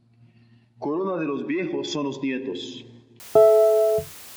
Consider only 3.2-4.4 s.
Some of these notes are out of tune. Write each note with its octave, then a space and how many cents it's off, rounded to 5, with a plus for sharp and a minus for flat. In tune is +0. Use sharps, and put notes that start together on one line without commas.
A4 -35 E5 +0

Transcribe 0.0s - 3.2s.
Corona de los viejos son los nietos,